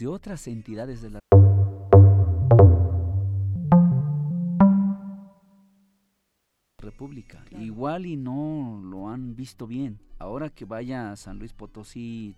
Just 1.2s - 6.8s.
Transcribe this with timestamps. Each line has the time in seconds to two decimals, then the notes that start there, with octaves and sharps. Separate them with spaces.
1.32 G2
1.93 G2
2.23 F2
2.42 C3
2.51 A#2
2.59 G2
2.67 F2
3.12 G2
3.56 F3
3.64 D3
3.72 F3
3.91 C3
4.01 D3
4.31 F3
4.60 G3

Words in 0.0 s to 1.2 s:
de otras entidades de la